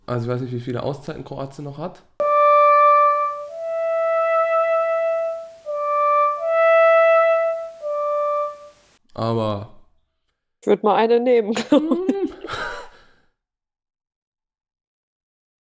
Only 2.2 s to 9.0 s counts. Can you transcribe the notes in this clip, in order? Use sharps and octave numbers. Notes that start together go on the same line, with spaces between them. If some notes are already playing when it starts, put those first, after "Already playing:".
Already playing: D5
E5
D5
E5
D5